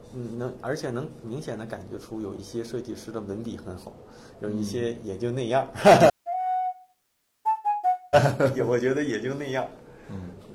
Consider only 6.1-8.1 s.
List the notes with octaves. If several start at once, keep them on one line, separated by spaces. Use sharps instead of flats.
F5
F#5
A5
G#5
F#5